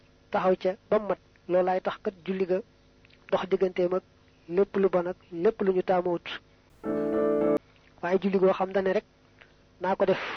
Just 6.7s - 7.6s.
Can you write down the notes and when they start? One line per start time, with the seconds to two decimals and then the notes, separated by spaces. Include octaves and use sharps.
6.84 E3 A3 D4 A4
7.12 E3 A3 D4 A4
7.41 E3 A3 D4 A4